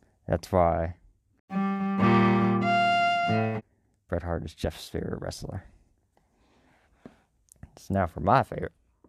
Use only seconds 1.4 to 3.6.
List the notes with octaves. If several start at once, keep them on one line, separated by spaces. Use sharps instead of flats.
G3
A#2 G3
F5
A2